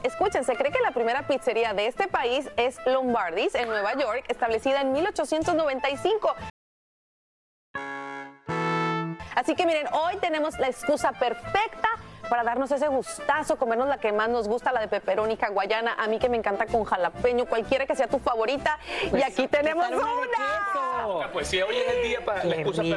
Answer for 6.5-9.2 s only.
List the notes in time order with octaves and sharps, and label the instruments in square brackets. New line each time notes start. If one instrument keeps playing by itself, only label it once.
[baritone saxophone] C#3 [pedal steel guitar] C#5
[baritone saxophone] B2 [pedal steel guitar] E3 [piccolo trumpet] A4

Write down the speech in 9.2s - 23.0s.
Así que miren, hoy tenemos la excusa perfecta para darnos ese gustazo, comernos la que más nos gusta, la de peperónica guayana, a mí que me encanta con jalapeño, cualquiera que sea tu favorita. y Pues, aquí tenemos una de. Pues si hoy es el día para la excusa rico.